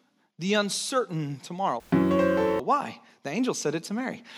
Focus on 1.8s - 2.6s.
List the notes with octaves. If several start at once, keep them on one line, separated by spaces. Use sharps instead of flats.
F#2 E3 C#4
C#5
C5
A4